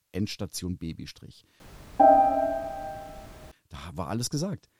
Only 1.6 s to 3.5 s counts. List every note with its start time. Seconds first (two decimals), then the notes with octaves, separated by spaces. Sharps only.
1.99 D#5 E5 G5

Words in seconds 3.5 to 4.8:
Da war alles gesagt.